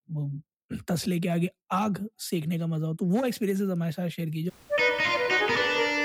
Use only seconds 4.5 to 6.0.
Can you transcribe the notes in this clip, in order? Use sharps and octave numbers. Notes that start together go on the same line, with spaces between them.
D5
D#4 B4
D#4
F4
D5
B4
D#4 F#4
G#4
B3 A#4
D4 B4
B4
A#4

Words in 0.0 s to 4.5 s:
तसले के आगे आग सेकने का मज़ा हो तो वो एक्सपीरियंसेस हमारे साथ शेयर कीजिए।